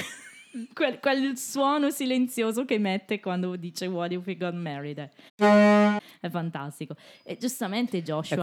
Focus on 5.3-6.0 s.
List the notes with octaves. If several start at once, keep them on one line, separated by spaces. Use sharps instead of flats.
G#3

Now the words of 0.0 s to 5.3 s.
quel, quel suono silenzioso che mette quando dice what if we got married è,